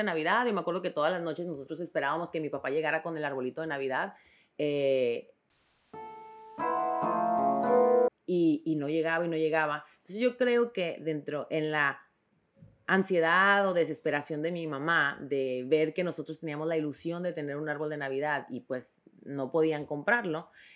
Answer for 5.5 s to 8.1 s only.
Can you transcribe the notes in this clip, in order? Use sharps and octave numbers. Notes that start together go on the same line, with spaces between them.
A4
D#4 E4 C5 F#5
F3 A3 D#4 F4
C#3
B3 E4 F4 A#4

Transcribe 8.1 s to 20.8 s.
y, y no llegaba y no llegaba. Entonces yo creo que dentro, en la ansiedad o desesperación de mi mamá de ver que nosotros teníamos la ilusión de tener un árbol de Navidad y pues no podían comprarlo,